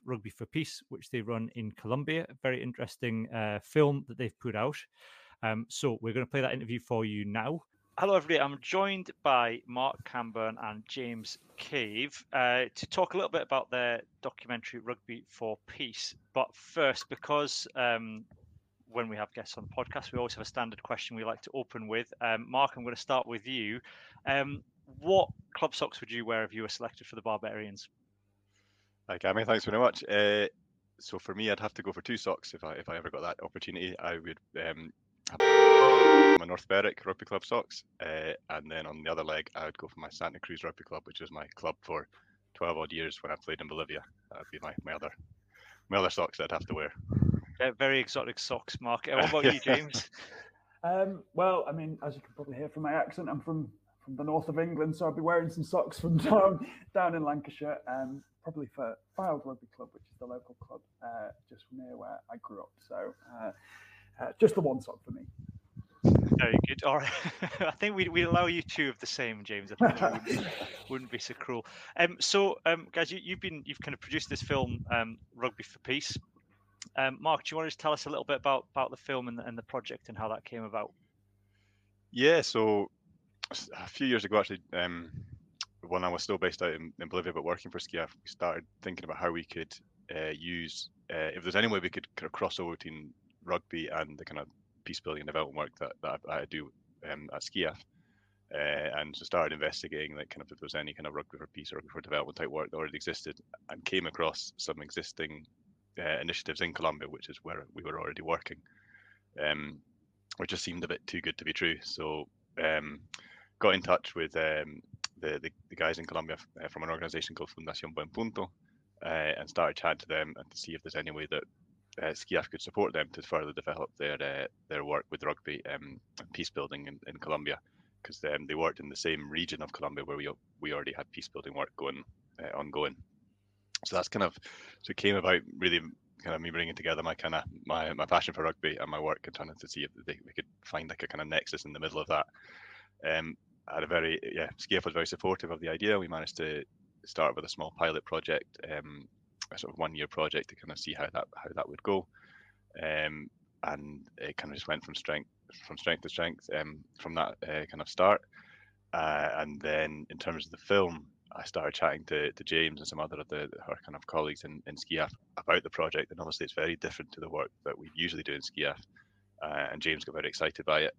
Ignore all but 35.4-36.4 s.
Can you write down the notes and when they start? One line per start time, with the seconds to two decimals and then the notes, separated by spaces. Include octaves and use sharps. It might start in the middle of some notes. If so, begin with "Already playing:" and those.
Already playing: G4 A4 A#4
35.80 C5
35.87 G4 A#4
35.97 F#4
36.05 D#4
36.15 D4